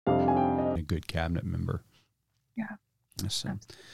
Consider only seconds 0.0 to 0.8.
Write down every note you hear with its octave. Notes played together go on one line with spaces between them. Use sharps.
F2 C3 G3 D4 F5
G#5
G5
D#5